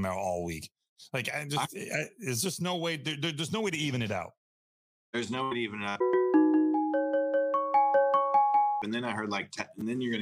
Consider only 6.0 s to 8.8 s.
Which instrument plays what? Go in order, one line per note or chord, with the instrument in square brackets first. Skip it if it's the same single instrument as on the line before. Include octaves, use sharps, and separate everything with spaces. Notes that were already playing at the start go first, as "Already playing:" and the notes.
Already playing: [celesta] F#4 B4
F#4
D#4
D#4
G#5
C#5
C#5
C#5
C#6
G#5
C#5
C#6
G#5
G#5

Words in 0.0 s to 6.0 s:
all week. Like, I just, I, there's just no way, there, there's no way to even it out there's nobody even up.